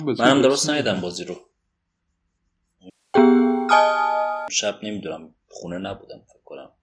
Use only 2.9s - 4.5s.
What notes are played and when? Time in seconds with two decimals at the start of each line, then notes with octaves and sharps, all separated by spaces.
3.14 B3 G4 G#4 G5
3.69 D#5 G#5 A5 D#6 F6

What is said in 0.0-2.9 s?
بازی منم درست ندیدم بازی رو. اون